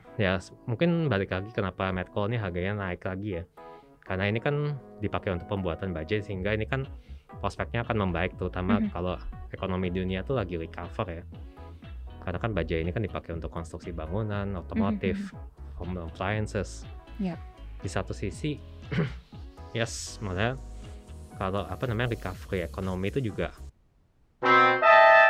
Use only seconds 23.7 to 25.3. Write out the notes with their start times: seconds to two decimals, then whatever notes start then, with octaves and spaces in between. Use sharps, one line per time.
24.43 B2 C4
24.83 D#5 E5 G5 A5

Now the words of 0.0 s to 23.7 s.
ya mungkin balik lagi kenapa met coal ini harganya naik lagi ya karena ini kan dipakai untuk pembuatan baja sehingga ini kan prospeknya akan membaik terutama mm-hmm. kalau ekonomi dunia tuh lagi recover ya karena kan baja ini kan dipakai untuk konstruksi bangunan otomotif mm-hmm. home appliances yep. di satu sisi yes malah kalau apa namanya recovery ekonomi itu juga